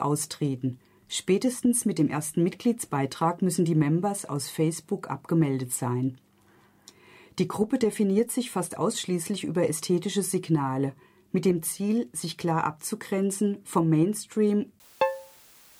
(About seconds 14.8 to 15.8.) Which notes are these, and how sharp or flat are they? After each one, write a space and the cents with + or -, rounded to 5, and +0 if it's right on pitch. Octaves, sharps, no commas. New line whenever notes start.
C5 +40 A5 +0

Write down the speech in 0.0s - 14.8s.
austreten. Spätestens mit dem ersten Mitgliedsbeitrag müssen die Members aus Facebook abgemeldet sein. Die Gruppe definiert sich fast ausschließlich über ästhetische Signale, mit dem Ziel, sich klar abzugrenzen vom Mainstream